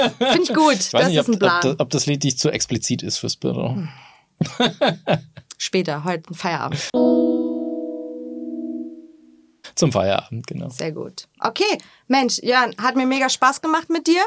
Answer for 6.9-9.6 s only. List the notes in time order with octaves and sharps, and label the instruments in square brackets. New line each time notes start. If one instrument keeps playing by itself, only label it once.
[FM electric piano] B3 D#4 E4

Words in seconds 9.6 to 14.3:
Zum Feierabend, genau. Sehr gut. Okay, Mensch, Jörn, hat mir mega Spaß gemacht mit dir.